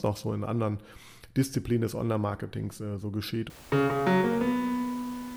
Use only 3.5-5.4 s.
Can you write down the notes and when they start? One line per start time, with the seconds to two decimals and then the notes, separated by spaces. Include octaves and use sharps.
3.72 C#3
3.90 C#3
4.07 F#3
4.24 A#3
4.41 B3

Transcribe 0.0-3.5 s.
noch so in anderen Disziplinen des Online-Marketings äh, so geschieht.